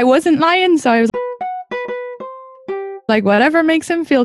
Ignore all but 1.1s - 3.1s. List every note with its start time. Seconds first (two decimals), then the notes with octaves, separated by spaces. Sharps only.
1.14 B4
1.41 F#5
1.71 B4
1.88 B4
2.20 C5
2.68 G4